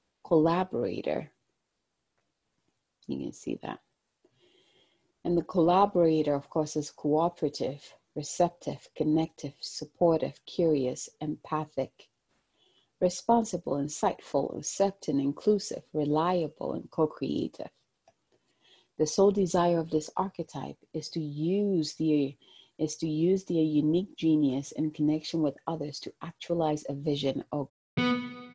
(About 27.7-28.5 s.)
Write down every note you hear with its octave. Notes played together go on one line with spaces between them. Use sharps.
B3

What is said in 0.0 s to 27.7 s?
collaborator. You can see that. And the collaborator, of course, is cooperative, receptive, connective, supportive, curious, empathic, responsible, insightful, accepting, inclusive, reliable, and co creative. The sole desire of this archetype is to use the is to use their unique genius in connection with others to actualize a vision or